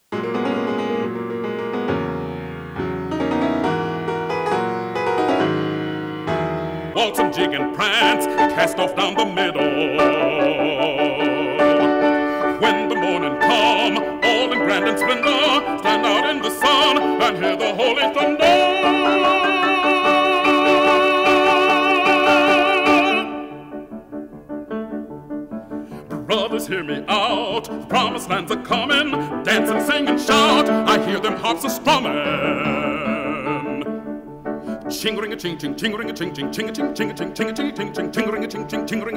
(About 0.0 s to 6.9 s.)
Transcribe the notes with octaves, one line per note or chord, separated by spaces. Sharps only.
A#2 F#3 G#3
A#3
G#3 B3
A#3 C#4
G#3
A#3
G#3
G#3
A#3
A#2 F#3
A#3
A#3
G#3
A#3
G#3 B3
E2 C#3 F#3 A#3 C#4
E2 C#3 F#3
D#4
A#3 C#4
B3 D#4
C#4 E4
G#2 E3 F#4 A#4
F#4 A#4
G#4 B4
G#4
A#2 F#3 F#4 A#4
G#4 B4
F#4 A#4
D#4 F#4
C#4 E4
G#2 D#3 F#3
E2 D#3 F#3 E4 G#4